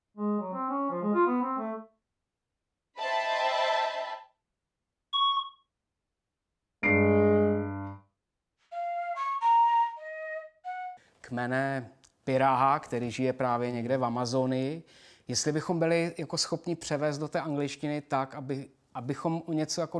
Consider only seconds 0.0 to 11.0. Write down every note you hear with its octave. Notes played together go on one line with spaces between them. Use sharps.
G#3
F#3
C4
C#4
F3
G#3
F4
B3
C4
A3
C5 D#5 E5 G5 A5 B5
C#6
G2 G#3 C7 D7
F5
C#6
A#5
D#5
F#5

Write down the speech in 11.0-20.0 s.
kmene Piraha, který žije právě někde v Amazonii, jestli bychom byli jako schopni převést do té angličtiny tak, aby, abychom o něco jako